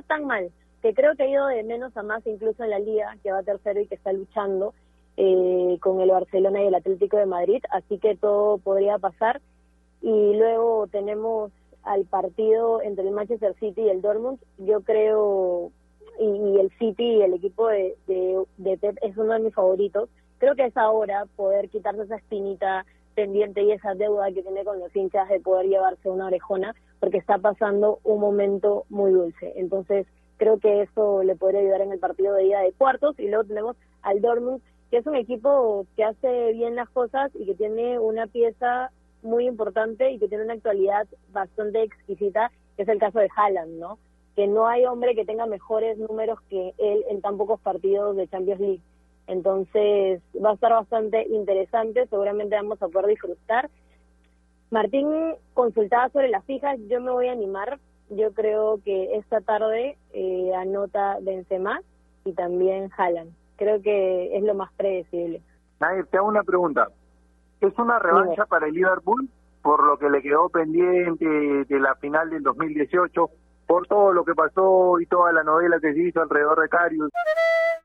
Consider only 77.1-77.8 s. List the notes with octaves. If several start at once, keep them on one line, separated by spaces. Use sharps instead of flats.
F5
D#5
E5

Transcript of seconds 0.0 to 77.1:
tan mal, que creo que ha ido de menos a más incluso en la liga, que va tercero y que está luchando eh, con el Barcelona y el Atlético de Madrid, así que todo podría pasar. Y luego tenemos al partido entre el Manchester City y el Dortmund. Yo creo, y, y el City y el equipo de, de, de Pep es uno de mis favoritos. Creo que es ahora poder quitarse esa espinita pendiente y esa deuda que tiene con los hinchas de poder llevarse una orejona, porque está pasando un momento muy dulce. Entonces, creo que eso le podría ayudar en el partido de ida de cuartos. Y luego tenemos al Dortmund, que es un equipo que hace bien las cosas y que tiene una pieza muy importante y que tiene una actualidad bastante exquisita, que es el caso de Haaland, ¿no? Que no hay hombre que tenga mejores números que él en tan pocos partidos de Champions League. Entonces va a estar bastante interesante, seguramente vamos a poder disfrutar. Martín consultaba sobre las fijas, yo me voy a animar. Yo creo que esta tarde eh, anota Benzema y también Haaland. Creo que es lo más predecible. Nair, te hago una pregunta. ¿Es una revancha para el Liverpool por lo que le quedó pendiente de la final del 2018, por todo lo que pasó y toda la novela que se hizo alrededor de Carius,